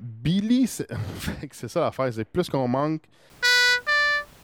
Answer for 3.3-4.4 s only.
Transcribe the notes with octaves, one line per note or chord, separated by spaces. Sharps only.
B4
D5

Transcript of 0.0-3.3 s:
Billy, c'est ça l'affaire, c'est plus qu'on manque